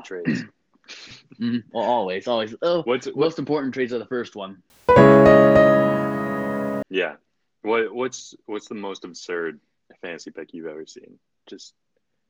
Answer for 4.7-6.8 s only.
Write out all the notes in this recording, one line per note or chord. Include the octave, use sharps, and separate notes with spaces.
B4
C#3 G#3 C#4 E4 C#5
D#5
D#5